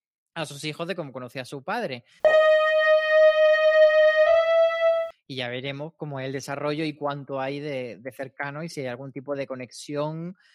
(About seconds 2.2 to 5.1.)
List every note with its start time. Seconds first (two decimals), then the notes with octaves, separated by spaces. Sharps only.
2.25 D#5
4.26 E5